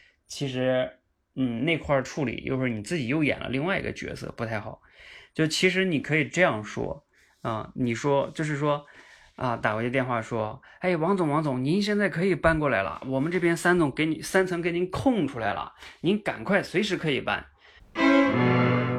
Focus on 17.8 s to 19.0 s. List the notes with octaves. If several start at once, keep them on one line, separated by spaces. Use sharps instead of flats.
C#4 E4 C5
G#2 B2 D3 F3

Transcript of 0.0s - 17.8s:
其实，嗯，那块处理，一会儿你自己又演了另外一个角色，不太好。就其实你可以这样说啊，你说就是说啊，打过去电话说，哎，王总，王总，您现在可以搬过来了，我们这边三总给你三层给您空出来了，您赶快随时可以搬。